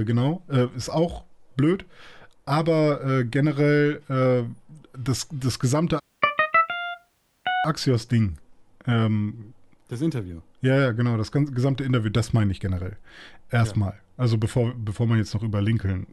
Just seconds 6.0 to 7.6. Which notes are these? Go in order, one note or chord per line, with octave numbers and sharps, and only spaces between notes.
D5
D#5
E5
F5
F#5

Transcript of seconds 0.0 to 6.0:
genau. Äh, ist auch blöd, aber äh, generell äh, das, das gesamte